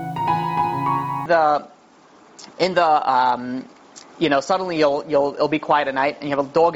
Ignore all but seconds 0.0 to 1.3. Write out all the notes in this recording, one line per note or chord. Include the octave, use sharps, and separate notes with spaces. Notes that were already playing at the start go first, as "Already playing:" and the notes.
Already playing: C#3 E3 F#5
A#5
E3 G#5 B5
G#5 B5
C#3
A#5 C#6